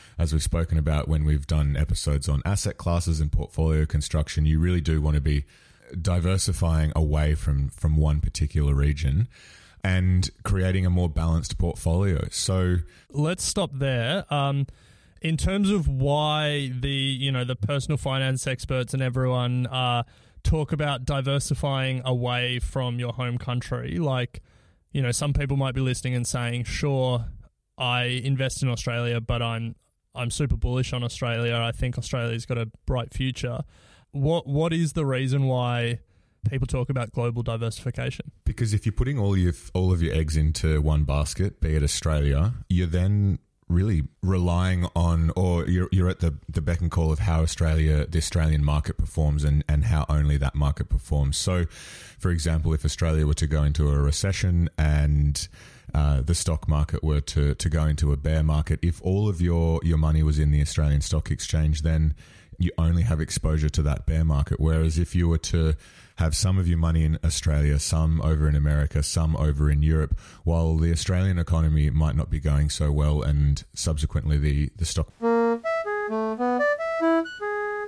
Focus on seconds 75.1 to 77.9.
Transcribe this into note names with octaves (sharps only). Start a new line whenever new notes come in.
A#3
E5
G#4
A3
B3
D5
E5
E4
F#6
G#4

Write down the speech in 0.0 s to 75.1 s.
as we've spoken about when we've done episodes on asset classes and portfolio construction, you really do want to be diversifying away from, from one particular region and creating a more balanced portfolio. So let's stop there. Um, in terms of why the you know the personal finance experts and everyone are talk about diversifying away from your home country. Like, you know, some people might be listening and saying, "Sure, I invest in Australia, but I'm I'm super bullish on Australia. I think Australia's got a bright future." What what is the reason why people talk about global diversification? Because if you're putting all your all of your eggs into one basket, be it Australia, you're then really relying on, or you're, you're at the, the beck and call of how Australia, the Australian market performs and, and how only that market performs. So, for example, if Australia were to go into a recession and uh, the stock market were to, to go into a bear market, if all of your, your money was in the Australian Stock Exchange, then you only have exposure to that bear market. Whereas if you were to have some of your money in Australia, some over in America, some over in Europe, while the Australian economy might not be going so well and subsequently the, the stock